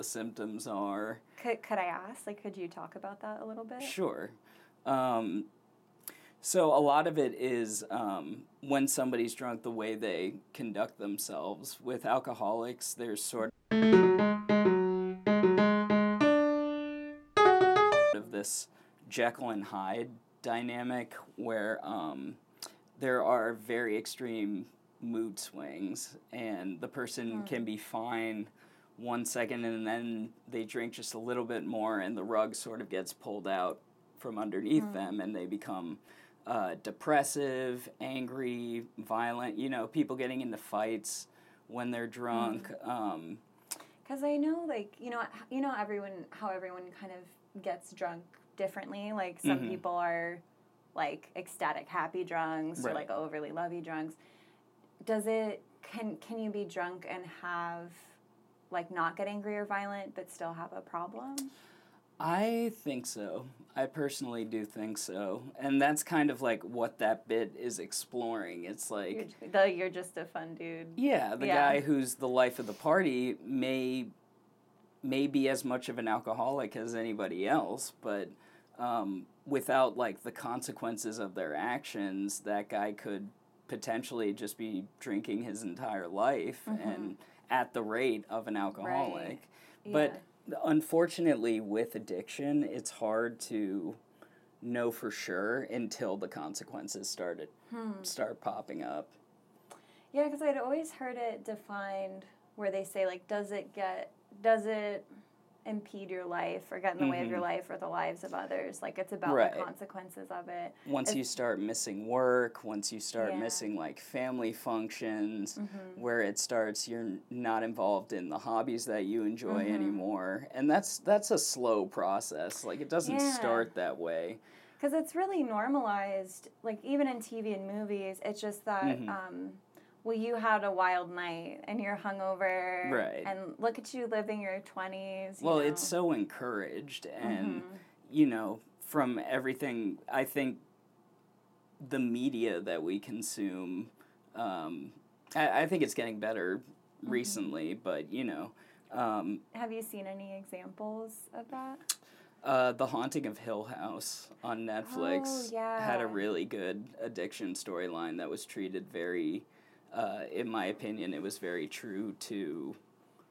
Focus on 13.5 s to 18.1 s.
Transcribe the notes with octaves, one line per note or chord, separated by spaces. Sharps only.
A3
A3
F#3
F#3
G#3
G#3
F#3
G#3
F#3
G#3
G#3
D4
G#4
F#4
F#4
G#4
D5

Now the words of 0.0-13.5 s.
the symptoms are. could, could I ask like could you talk about that a little bit? Sure. Um, so a lot of it is um, when somebody's drunk, the way they conduct themselves. With alcoholics, there's sort